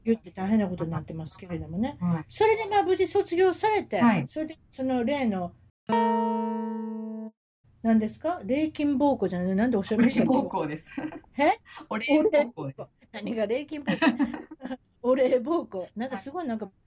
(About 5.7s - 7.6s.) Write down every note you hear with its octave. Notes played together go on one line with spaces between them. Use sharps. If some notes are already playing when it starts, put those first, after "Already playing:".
A3 A#4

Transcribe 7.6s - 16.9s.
何ですか？霊金暴行じゃないなんでおっしゃいましたお礼暴行です。え？お礼暴行です。何が霊金暴行お礼暴行。なんかすごいなんか、